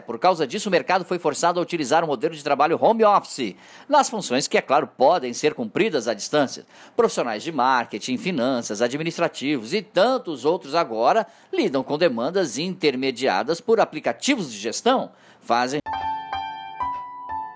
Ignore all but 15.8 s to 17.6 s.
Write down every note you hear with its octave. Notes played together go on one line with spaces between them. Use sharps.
A5
G5
A5
G5
B5
A5